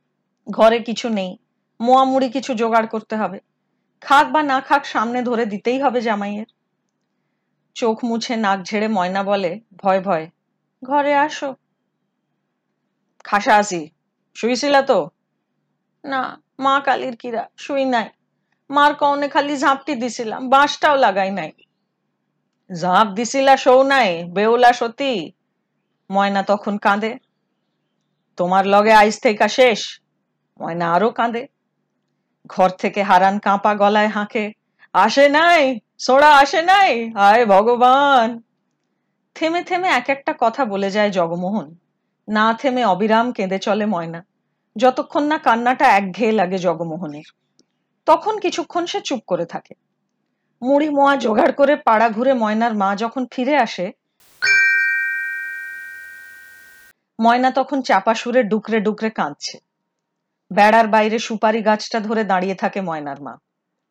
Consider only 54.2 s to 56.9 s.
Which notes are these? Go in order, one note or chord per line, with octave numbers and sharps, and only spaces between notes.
F#6 G6 A#6 D7